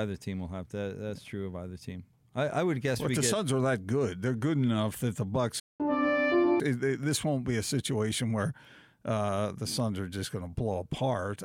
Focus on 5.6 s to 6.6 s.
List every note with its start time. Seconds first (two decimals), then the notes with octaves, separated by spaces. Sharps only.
5.80 D4
5.89 C4 D5
6.03 C4
6.31 F4
6.44 D4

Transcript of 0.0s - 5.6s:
either team will have to. That's true of either team. I, I would guess But we the get. Suns are that good. They're good enough that the Bucks.